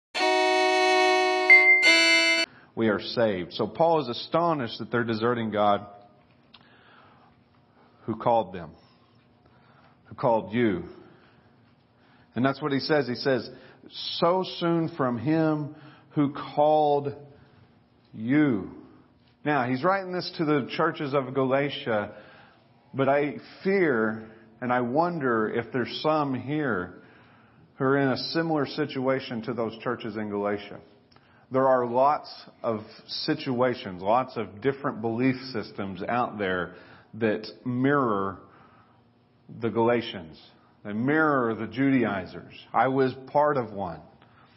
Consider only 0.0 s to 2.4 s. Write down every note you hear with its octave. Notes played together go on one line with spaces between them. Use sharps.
D#4 F#4
C7
E4 F#6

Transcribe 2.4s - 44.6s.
we are saved. So Paul is astonished that they're deserting God who called them, who called you. And that's what he says. He says, so soon from him who called you. Now, he's writing this to the churches of Galatia, but I fear and I wonder if there's some here who are in a similar situation to those churches in Galatia. There are lots of situations, lots of different belief systems out there that mirror the Galatians. They mirror the Judaizers. I was part of one.